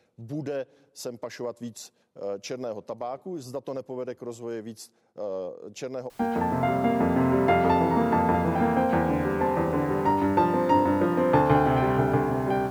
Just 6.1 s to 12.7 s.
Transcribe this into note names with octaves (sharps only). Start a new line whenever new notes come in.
A#3 G5
F2
A5
C3
F5
G3
A#3 F5
F2
C3
G3
F2 F5
F2
A5
E3
A#5
A#3
F2 A5
F2
F5
E3
G5
A#3
C4 G5
E2
D3
G3
C4 A5
E2
D3
G3
G2 A#5
G2
F3 A5
C4
G2 A#5
G2
F3
C4
D2 A5
D2
G5
C3
G5
G3
D2
D2
C3
G3 G5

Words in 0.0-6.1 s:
bude sem pašovat víc uh, černého tabáku, zda to nepovede k rozvoji víc uh, černého